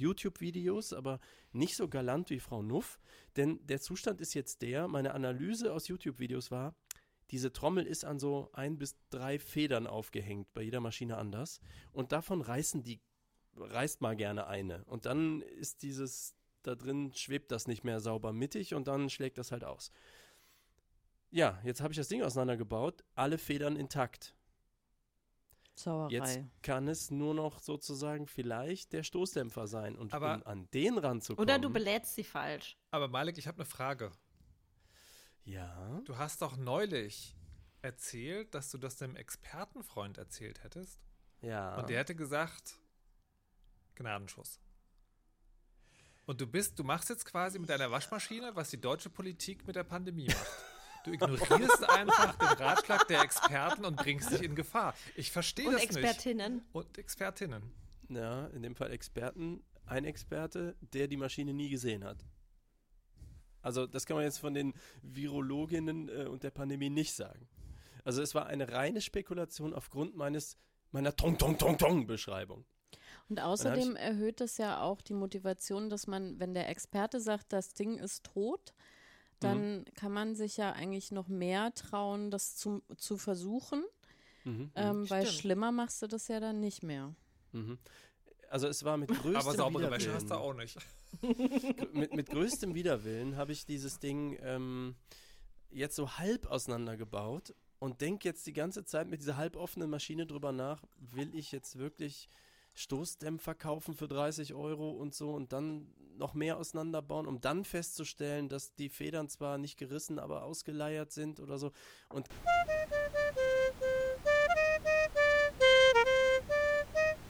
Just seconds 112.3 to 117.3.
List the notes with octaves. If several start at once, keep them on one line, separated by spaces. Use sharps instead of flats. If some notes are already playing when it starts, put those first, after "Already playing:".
F5
D#5
D5
D5
C5
C5
D5
F5
D#5
D#5
D5
C5
A#4
C5
D5
D#5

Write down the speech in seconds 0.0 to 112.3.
YouTube-Videos, aber nicht so galant wie Frau Nuff, denn der Zustand ist jetzt der, meine Analyse aus YouTube-Videos war, diese Trommel ist an so ein bis drei Federn aufgehängt, bei jeder Maschine anders. Und davon reißen die, reißt mal gerne eine. Und dann ist dieses, da drin schwebt das nicht mehr sauber mittig und dann schlägt das halt aus. Ja, jetzt habe ich das Ding auseinandergebaut, alle Federn intakt. Sauerei. Jetzt kann es nur noch sozusagen vielleicht der Stoßdämpfer sein. Und Aber- um an den ranzukommen. Oder du belädst sie falsch. Aber Malik, ich habe eine Frage. Ja. Du hast doch neulich erzählt, dass du das dem Expertenfreund erzählt hättest. Ja. Und der hätte gesagt, Gnadenschuss. Und du bist, du machst jetzt quasi mit deiner Waschmaschine, was die deutsche Politik mit der Pandemie macht. Du ignorierst einfach den Ratschlag der Experten und bringst dich in Gefahr. Ich verstehe Und das nicht. Expertinnen. Und Expertinnen. ja, in dem Fall Experten. Ein Experte, der die Maschine nie gesehen hat. Also das kann man jetzt von den Virologinnen äh, und der Pandemie nicht sagen. Also es war eine reine Spekulation aufgrund meines meiner Tong Tong Tong Tong Beschreibung. Und außerdem erhöht es ja auch die Motivation, dass man, wenn der Experte sagt, das Ding ist tot, dann kann man sich ja eigentlich noch mehr trauen, das zu, zu versuchen, Mhm. ähm, weil schlimmer machst du das ja dann nicht mehr. Also es war mit größtem Aber saubere Widerwillen. Wäsche hast du auch nicht. mit, mit größtem Widerwillen habe ich dieses Ding ähm, jetzt so halb auseinandergebaut und denke jetzt die ganze Zeit mit dieser halboffenen Maschine drüber nach, will ich jetzt wirklich Stoßdämpfer kaufen für 30 Euro und so und dann noch mehr auseinanderbauen, um dann festzustellen, dass die Federn zwar nicht gerissen, aber ausgeleiert sind oder so. Und